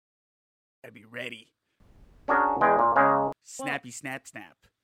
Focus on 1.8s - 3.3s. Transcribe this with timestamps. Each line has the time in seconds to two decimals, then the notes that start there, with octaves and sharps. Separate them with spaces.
2.28 C#4 D4 F#4 G#4 A#4
2.61 E2 G#3 G5
2.79 A#2
2.96 C#3 G#3 A#3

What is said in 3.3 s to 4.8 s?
Well- Snappy, snap, snap.